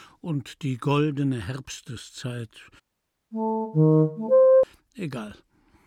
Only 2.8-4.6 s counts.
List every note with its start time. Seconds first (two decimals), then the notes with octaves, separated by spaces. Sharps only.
3.32 A3
3.73 D#3
4.17 A3
4.29 C5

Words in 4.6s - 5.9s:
Egal.